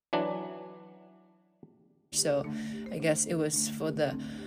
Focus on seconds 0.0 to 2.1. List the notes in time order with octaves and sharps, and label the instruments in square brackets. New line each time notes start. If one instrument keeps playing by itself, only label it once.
[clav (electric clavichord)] E3 F#3 D4